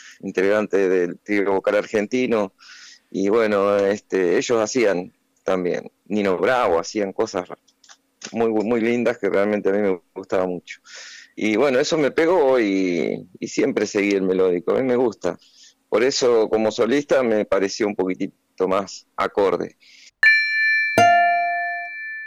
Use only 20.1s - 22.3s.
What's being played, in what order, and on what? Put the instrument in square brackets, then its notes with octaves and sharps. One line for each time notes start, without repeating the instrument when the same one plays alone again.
[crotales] A6 D7
[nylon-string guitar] F5